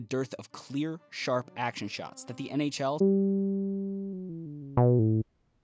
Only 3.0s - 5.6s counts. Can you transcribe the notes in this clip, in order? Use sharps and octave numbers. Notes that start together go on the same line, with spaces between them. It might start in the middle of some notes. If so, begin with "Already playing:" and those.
Already playing: G3
F#3
E3
D3
C#3
B2
A2